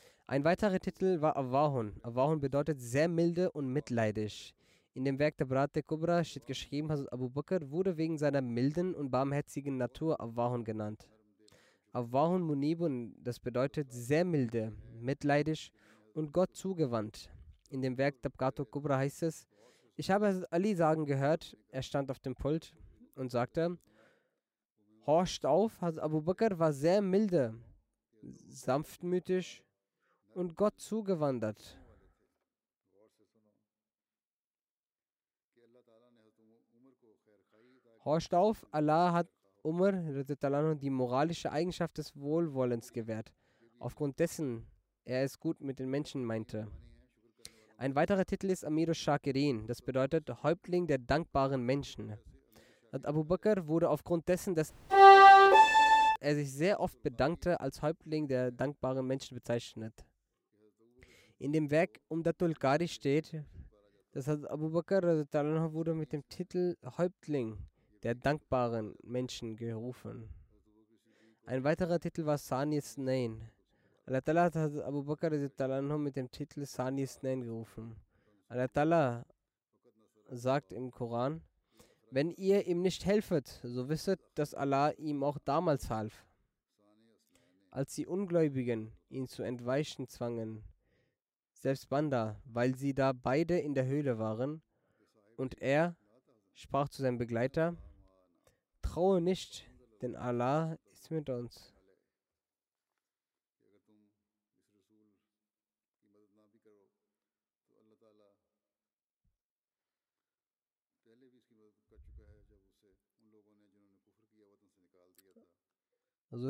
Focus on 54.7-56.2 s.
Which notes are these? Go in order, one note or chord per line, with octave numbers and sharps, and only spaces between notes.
G4
A5